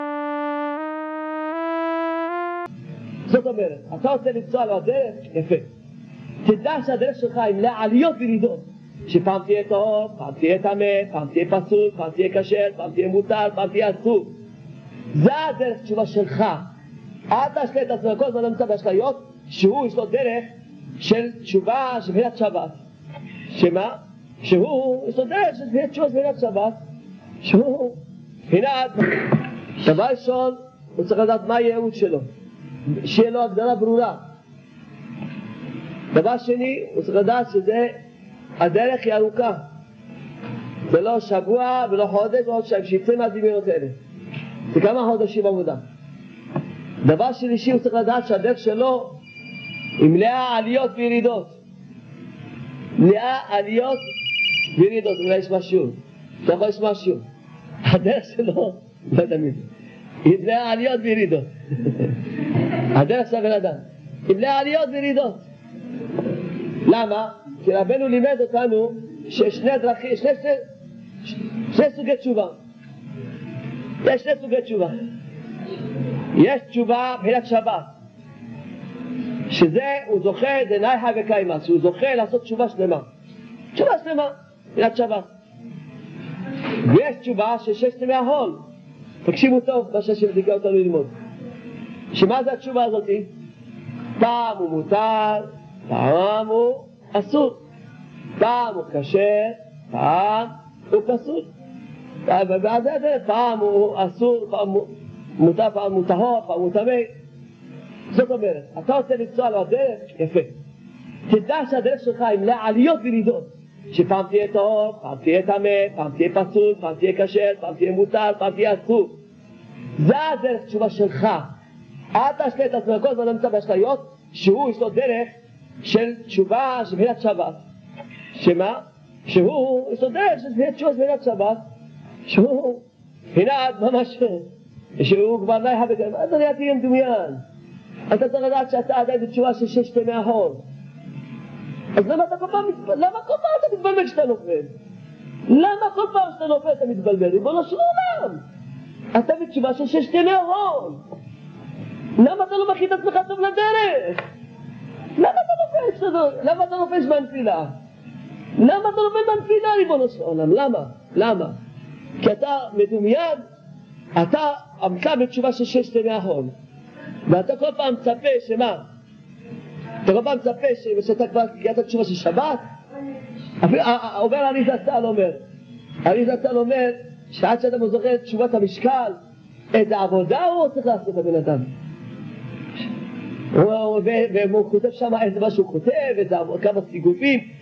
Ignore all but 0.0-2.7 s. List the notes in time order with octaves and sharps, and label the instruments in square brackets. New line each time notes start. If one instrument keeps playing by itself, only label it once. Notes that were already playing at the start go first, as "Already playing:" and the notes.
Already playing: [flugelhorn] D4
D#4
E4
F4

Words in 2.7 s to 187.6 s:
זאת אומרת, אתה רוצה לנסוע הדרך, יפה. תדע שהדרך שלך היא מלאה עליות וירידות. שפעם תהיה טהור, פעם תהיה טמא, פעם תהיה פסול, פעם תהיה כשר, פעם תהיה מותר, פעם תהיה אסור. זה הדרך תשובה שלך. אל תשלה את עצמך, כל הזמן נמצא באשליות, שהוא יש לו דרך של תשובה של בחינת שבת. שמה? שהוא, יש לו דרך של תשובה של בחינת שבת. שהוא בחינת, דבר ראשון, הוא צריך לדעת מה הייעוד שלו. שיהיה לו הגדרה ברורה. דבר שני, הוא צריך לדעת שזה, הדרך היא ארוכה. זה לא שבוע ולא חודש ועוד שהם שיצא מהדמיונות האלה. זה כמה חודשים עבודה. דבר שלישי, הוא צריך לדעת שהדרך שלו היא מלאה עליות וירידות. מלאה עליות וירידות. אולי יש משהו. אתה יכול לשמוע שוב. הדרך שלו, לא זה, היא מלאה עליות וירידות. הדרך של הבן אדם. היא מלאה עליות וירידות. למה? כי רבנו לימד אותנו ששני דרכים, שני, שני, שני סוגי תשובה. יש שני סוגי תשובה. יש תשובה מבחינת שבת, שזה, הוא זוכה דנייחא וקיימא, שהוא זוכה לעשות תשובה שלמה. תשובה שלמה, מבחינת שבת. ויש תשובה של ששת ימי החול. תקשיבו טוב מה זיכה אותנו ללמוד. שמה זה התשובה הזאתי? פעם הוא מותר, פעם הוא אסור. פעם הוא כשר, פעם הוא פסול. ואז זה פעם הוא אסור, פעם מותר, פעם הוא טהור, פעם הוא טמא. זאת אומרת, אתה רוצה לנסוע על הדרך, יפה. תדע שהדרך שלך היא מלאה עליות וירידות. שפעם תהיה טהור, פעם תהיה טמא, פעם תהיה פסול, פעם תהיה כשר, פעם תהיה מותר, פעם תהיה אסור. זה הדרך תשובה שלך. אל תשלה את עצמך כל הזמן נמצא באשליות, שהוא יש לו דרך של תשובה של בחינת שבת. שמה? שהוא, של בחינת תשובה של בחינת שבת, שהוא בחינת ממש, שהוא כבר לא יחד, אז אני תהיה מדומיין. אתה צריך לדעת שאתה עדיין בתשובה של ששת ימי החול. אז למה אתה כל פעם? למה כל פעם אתה מתבלבל כשאתה נופל? למה כל פעם כשאתה נופל אתה מתבלבל? ריבונו של עולם! אתה בתשובה של ששת ימי החול. למה אתה לא מכין את עצמך טוב לדרך? למה אתה נופל כשאתה למה אתה נופל בנפילה? למה אתה נופל בנפילה ריבונו של עולם? למה? למה? כי אתה מדומיין, אתה עמקה בתשובה של ששת ימי החול. ואתה כל פעם מצפה שמה? אתה כל פעם מצפה שאתה כבר קריאת התשובה של שבת? אומר אריזה צה"ל אומר, אריזה צה"ל אומר שעד שאדם זוכר את תשובת המשקל, איזה עבודה הוא צריך לעשות הבן אדם. והוא כותב שם איזה מה שהוא כותב, איזה כמה סיגופים,